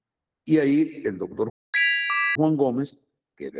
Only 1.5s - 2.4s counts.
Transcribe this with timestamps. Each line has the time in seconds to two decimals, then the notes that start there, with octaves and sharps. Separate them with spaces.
1.74 G#6 B6 D7 F7
2.10 D6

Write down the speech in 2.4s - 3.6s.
Juan Gómez, que era